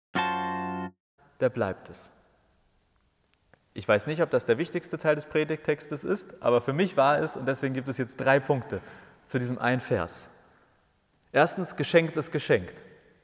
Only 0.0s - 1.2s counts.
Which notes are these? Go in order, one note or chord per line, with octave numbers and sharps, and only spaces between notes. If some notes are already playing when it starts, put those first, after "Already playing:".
F#2 F4 F#4 C5 A5